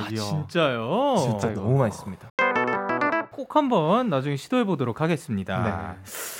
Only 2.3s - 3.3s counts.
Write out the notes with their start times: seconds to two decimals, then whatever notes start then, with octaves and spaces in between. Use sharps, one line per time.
2.39 G3 B3 C5
2.56 B2 A4
2.68 A4
2.73 G3 B3
2.89 B2 E4
3.01 D4
3.07 A3
3.12 E4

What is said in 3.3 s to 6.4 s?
꼭 한번 나중에 시도해 보도록 하겠습니다. 네.